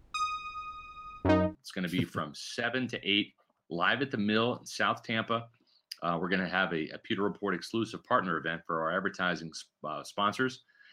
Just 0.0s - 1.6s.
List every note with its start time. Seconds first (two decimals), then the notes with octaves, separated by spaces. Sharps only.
0.14 D#6
1.25 F#2 D#4